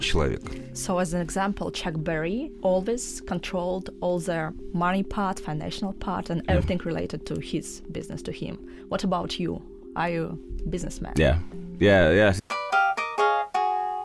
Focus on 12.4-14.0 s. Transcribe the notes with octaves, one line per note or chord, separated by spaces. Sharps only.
B4 D5 B5
G4 D#5 F5
A#4 D#5 D6
G#4 C#5 D#5 F5
F#4 G#4